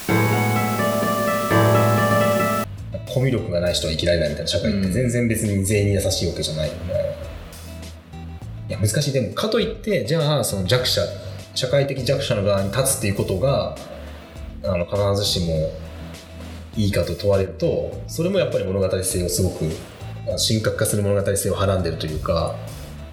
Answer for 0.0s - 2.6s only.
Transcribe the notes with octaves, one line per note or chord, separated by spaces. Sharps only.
A2 G#3 B3 F#5
F#5
E5
D5
D5
E5
A2 G#3 B3 D5
E5
D5
D5
E5
E5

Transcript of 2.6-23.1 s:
コミュ力がない人は生きられないみたいな社会って全然別に全員に優しいわけじゃないよ。ね。いや難しい。でもかといってじゃあその弱者社会的弱者の側に立つっていうことがあの必ずしもいいかと問われるとそれもやっぱり物語性をすごくあ神格化する物語性をはらんでるというか